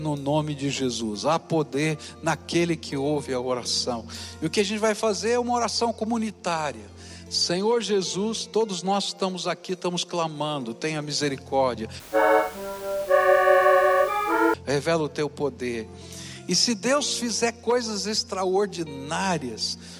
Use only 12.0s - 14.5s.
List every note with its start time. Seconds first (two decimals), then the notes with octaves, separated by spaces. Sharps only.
12.14 D#4 A4 C#5 F#5
12.54 G3
13.08 F#4 C#5 D5
14.07 G#4 D6
14.28 E4 A4 A#4